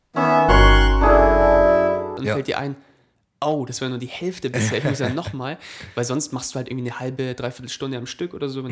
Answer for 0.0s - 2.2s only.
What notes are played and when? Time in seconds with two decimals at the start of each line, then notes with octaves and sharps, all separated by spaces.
0.16 D#3 B3 C#4 E5
0.49 G1 F#4 A#4 C#5 C6 C#6 F#6
1.01 F#2 D4 E4 G#4 A4 D5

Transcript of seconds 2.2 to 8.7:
Und Ja. fällt dir ein, oh, das war nur die Hälfte bisher, ich muss ja nochmal. Weil sonst machst du halt irgendwie eine halbe, dreiviertel Stunde am Stück oder so, wenn